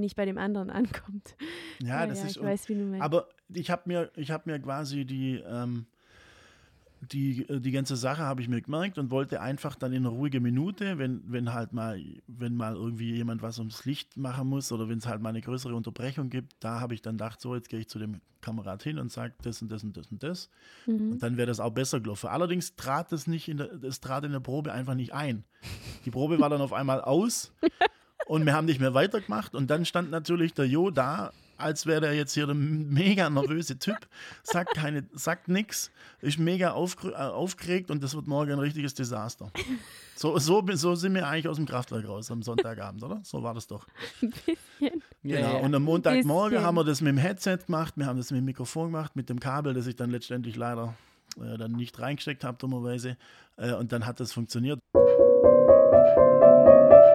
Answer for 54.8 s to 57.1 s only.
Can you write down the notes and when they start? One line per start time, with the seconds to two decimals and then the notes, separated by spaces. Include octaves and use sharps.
54.95 B4 C#5
55.19 B4 C#5
55.44 C5 D5
55.68 C#5 D#5
55.92 D5 E5
56.17 C5 D5
56.41 D5 E5
56.66 C#5 D#5
56.90 D5 E5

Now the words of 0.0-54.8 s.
nicht bei dem anderen ankommt. ja, das ist, ich weiß, wie du meinst. aber ich habe mir, ich habe mir quasi die, ähm, die, die ganze Sache habe ich mir gemerkt und wollte einfach dann in einer ruhigen Minute, wenn, wenn halt mal, wenn mal irgendwie jemand was ums Licht machen muss oder wenn es halt mal eine größere Unterbrechung gibt, da habe ich dann gedacht, so, jetzt gehe ich zu dem Kamerad hin und sage das und das und das und das. Und dann wäre das auch besser gelaufen. Allerdings trat das nicht in der, das trat in der Probe einfach nicht ein. Die Probe war dann auf einmal aus und wir haben nicht mehr weitergemacht und dann stand natürlich der Jo da, als wäre der jetzt hier der mega nervöse Typ, sagt keine, sagt nix, ist mega äh, aufgeregt und das wird morgen ein richtiges Desaster. So, so, so sind wir eigentlich aus dem Kraftwerk raus am Sonntagabend, oder? So war das doch. Ein bisschen. Ja, genau. ja. Und am Montagmorgen haben wir das mit dem Headset gemacht, wir haben das mit dem Mikrofon gemacht, mit dem Kabel, das ich dann letztendlich leider äh, dann nicht reingesteckt habe, dummerweise. Äh, und dann hat das funktioniert.